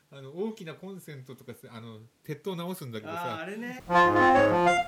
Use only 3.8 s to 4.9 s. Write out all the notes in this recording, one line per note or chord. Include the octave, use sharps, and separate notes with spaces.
F3
F4
G#2
C4 F4
G#2 C#5
F3
F5